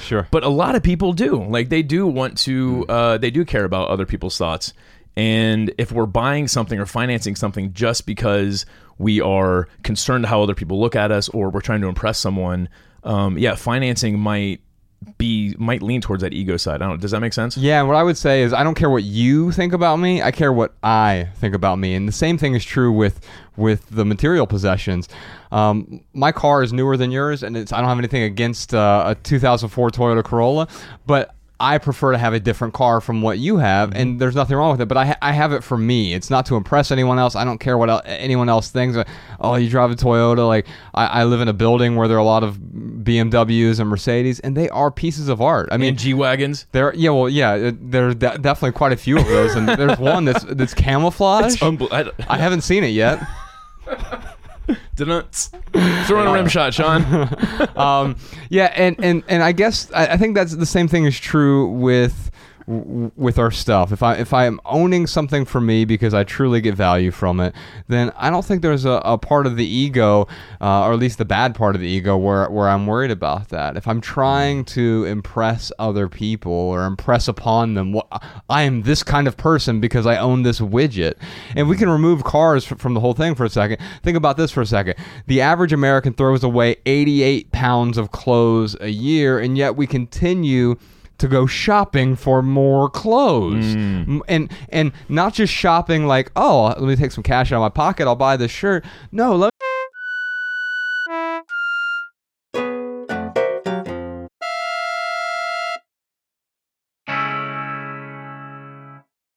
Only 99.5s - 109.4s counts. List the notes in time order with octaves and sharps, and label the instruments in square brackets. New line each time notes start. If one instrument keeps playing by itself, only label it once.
[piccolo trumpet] C5
F#6
E4
F6
[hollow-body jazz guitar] B3 G#4 B4 C#5
F2 A3 D5 F#5
F#4 A#4 C5 D5 E5 F#5
F#3 G4 F5
F2 F3
[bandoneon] E5 F5 F6
[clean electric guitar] C#3 G#3 A3 C#4 E4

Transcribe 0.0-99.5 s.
Sure. But a lot of people do. Like they do want to uh they do care about other people's thoughts. And if we're buying something or financing something just because we are concerned how other people look at us or we're trying to impress someone, um yeah, financing might be might lean towards that ego side. I don't does that make sense? Yeah, what I would say is I don't care what you think about me. I care what I think about me. And the same thing is true with with the material possessions. Um, my car is newer than yours, and it's I don't have anything against uh, a 2004 Toyota Corolla, but I prefer to have a different car from what you have, and there's nothing wrong with it. But I, ha- I have it for me. It's not to impress anyone else. I don't care what el- anyone else thinks. Uh, Oh, you drive a Toyota. Like I, I live in a building where there are a lot of BMWs and Mercedes, and they are pieces of art. I mean, G wagons. there, yeah, well, yeah, it- there's de- definitely quite a few of those, and there's one that's that's camouflage. Unbel- I, I haven't seen it yet. didn't throw in a rim shot, Sean. Um, yeah, and and and I guess I, I think that's the same thing is true with with our stuff. If I if I am owning something for me because I truly get value from it, then I don't think there's a, a part of the ego, uh, or at least the bad part of the ego, where where I'm worried about that. If I'm trying to impress other people or impress upon them, what I am this kind of person because I own this widget, and we can remove cars from the whole thing for a second. Think about this for a second. The average American throws away 88 pounds of clothes a year, and yet we continue to go shopping for more clothes. Mm. M- and and not just shopping like oh let me take some cash out of my pocket i'll buy this shirt. No let